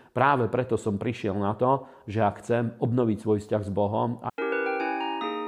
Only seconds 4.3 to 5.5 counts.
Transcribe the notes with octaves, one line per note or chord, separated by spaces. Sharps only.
C#4 E4 G4 A#4
B4
G5
C#4 E4 G4 G#5
A#5
A#3 D#4 G#4 D#6